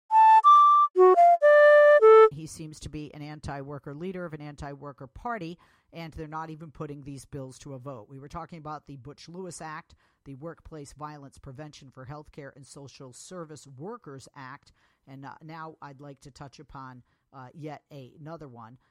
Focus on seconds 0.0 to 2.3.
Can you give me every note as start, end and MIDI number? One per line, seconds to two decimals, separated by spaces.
0.12 0.39 81
0.44 0.84 86
0.97 1.13 66
1.16 1.34 77
1.42 1.97 74
2.01 2.24 69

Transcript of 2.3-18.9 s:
He seems to be an anti worker leader of an anti worker party, and they're not even putting these bills to a vote. We were talking about the Butch Lewis Act, the Workplace Violence Prevention for Healthcare and Social Service Workers Act, and uh, now I'd like to touch upon uh, yet a, another one.